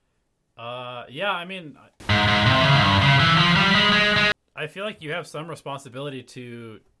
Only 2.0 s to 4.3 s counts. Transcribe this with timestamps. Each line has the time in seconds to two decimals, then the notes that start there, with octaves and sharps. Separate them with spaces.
2.10 G#2
2.28 G#2
2.46 C3
2.60 E3
2.65 C#3
2.74 G#2
2.83 G2
3.02 C#3
3.20 E3
3.38 F3
3.56 G3
3.75 G#3
3.92 G#3
4.17 G#3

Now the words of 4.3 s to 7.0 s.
I feel like you have some responsibility to